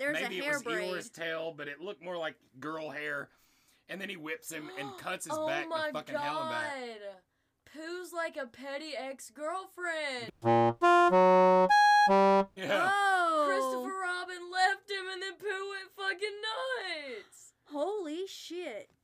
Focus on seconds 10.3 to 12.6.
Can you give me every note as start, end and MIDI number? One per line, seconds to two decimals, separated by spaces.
10.44 10.69 46
10.83 11.08 65
11.11 11.65 54
11.70 12.06 80
12.09 12.40 55